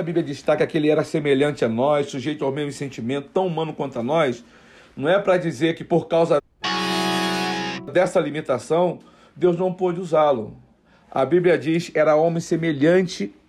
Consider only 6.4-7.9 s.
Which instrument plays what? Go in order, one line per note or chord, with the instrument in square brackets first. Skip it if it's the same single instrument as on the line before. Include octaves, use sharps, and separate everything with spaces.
[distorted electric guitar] C2 [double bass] F#3 E4 [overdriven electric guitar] F#4 [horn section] G#4 G#5